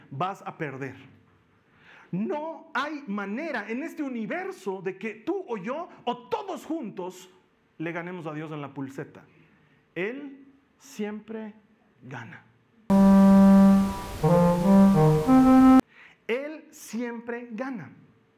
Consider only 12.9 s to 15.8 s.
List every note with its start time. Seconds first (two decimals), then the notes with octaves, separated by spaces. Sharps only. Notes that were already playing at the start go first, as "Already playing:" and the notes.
Already playing: G3
14.23 D#3
14.28 F3
14.61 G3
14.95 D#3
15.27 C4
15.45 C4
15.61 C4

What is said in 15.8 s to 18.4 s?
Él siempre gana.